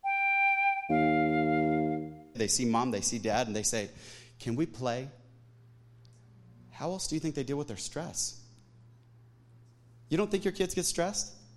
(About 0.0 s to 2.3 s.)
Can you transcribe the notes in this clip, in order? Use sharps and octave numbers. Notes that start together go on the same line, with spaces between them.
G5
D#2 F5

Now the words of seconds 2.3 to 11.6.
They see mom, they see dad, and they say, Can we play? How else do you think they deal with their stress? You don't think your kids get stressed?